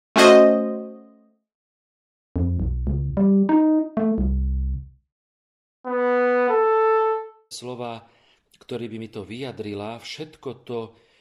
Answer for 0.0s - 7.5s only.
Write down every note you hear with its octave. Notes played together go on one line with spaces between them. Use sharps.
A3 C#4 F#4 C5 D#5
F2
B1
C#2
G3
D#4
A3
C2
B3
A4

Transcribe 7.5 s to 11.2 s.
slova, ktorý by mi to vyjadrila, všetko to,